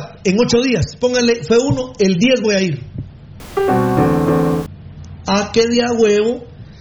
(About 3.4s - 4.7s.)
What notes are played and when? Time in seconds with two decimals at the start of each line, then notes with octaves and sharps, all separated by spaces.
3.57 G4
3.68 B2 G3 C4 F#4
3.97 E2 D3 A3 C4
4.27 E2 D3 A3 C4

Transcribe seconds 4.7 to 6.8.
¿A qué día huevo?